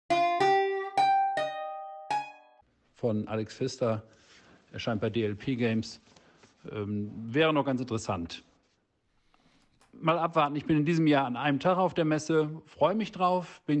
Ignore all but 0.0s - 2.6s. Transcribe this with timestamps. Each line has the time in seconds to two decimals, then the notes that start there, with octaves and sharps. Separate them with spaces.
0.10 F4
0.40 G4
0.97 G5
1.37 D#5
2.10 G#5